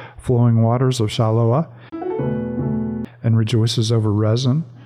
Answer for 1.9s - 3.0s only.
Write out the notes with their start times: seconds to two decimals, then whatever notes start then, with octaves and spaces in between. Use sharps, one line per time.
1.92 E4
2.01 F#4
2.10 A4
2.18 E2 B2 A3 B4
2.57 E2 B2 A3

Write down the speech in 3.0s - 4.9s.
and rejoices over Rezin